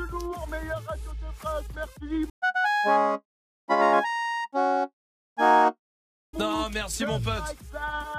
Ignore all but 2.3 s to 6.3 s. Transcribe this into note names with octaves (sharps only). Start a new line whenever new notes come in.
F#5
F#5
G#5
G#3 C#4 G#4
G#3 C#4 F4 B5
A#5
G#5
A#5
C#4 F#4
A#3 D#4 F#4 G#5